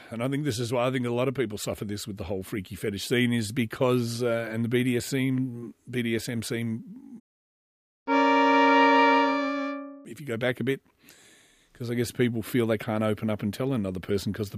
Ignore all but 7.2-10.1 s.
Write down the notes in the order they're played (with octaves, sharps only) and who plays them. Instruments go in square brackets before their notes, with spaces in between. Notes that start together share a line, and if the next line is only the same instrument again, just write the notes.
[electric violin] C#4 D5 [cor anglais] A#4